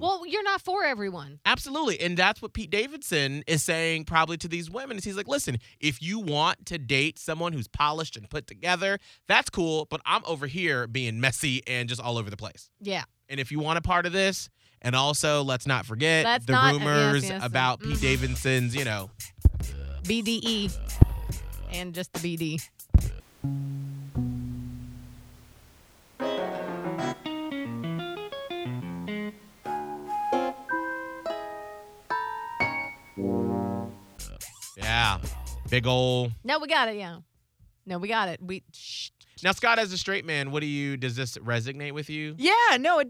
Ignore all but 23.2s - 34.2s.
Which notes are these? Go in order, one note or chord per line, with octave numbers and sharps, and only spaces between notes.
C#3
D1 B2 B3
C3 C4 C#4 E4 G#4 D#5
A2 C3 F#3 F#4
F2 B2
F3
E3 F#3
C#2 B2 D3 E4
D#4
C#4
A#2
E3
F4
G#4
C#5
F4
B2
F2
G#3
D2 G#5
G#5
C4 C#4 F4
E4 C5 B5 G6
G#4 D#5 E5
A4 A#5 B5 G6 A6
D#3 C#4 C#5 C#7
G2 A#2